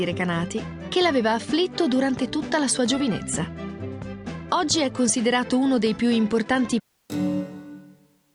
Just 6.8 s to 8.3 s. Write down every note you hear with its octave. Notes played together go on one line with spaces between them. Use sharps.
D2 D3 F#3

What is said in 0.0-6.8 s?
Recanati, che l'aveva afflitto durante tutta la sua giovinezza. Oggi è considerato uno dei più importanti